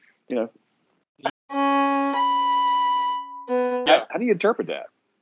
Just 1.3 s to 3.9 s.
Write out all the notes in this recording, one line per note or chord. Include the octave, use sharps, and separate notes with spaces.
C#4
B5
B3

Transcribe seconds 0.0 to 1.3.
You know, yeah.